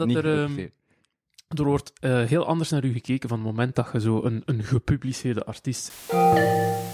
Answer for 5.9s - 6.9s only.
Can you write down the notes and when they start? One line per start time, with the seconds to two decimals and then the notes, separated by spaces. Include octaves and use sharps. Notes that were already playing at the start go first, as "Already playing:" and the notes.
6.09 F3 G4 A#4 F5 D#6
6.32 A2 D5